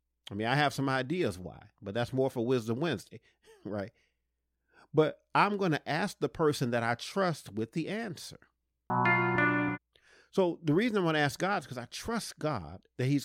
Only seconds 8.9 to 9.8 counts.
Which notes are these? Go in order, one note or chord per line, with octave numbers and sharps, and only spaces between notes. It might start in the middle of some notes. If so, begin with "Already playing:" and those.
Already playing: B2 F#3
F4
D4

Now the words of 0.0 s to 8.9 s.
I mean, I have some ideas why, but that's more for Wisdom Wednesday, right? But I'm going to ask the person that I trust with the answer.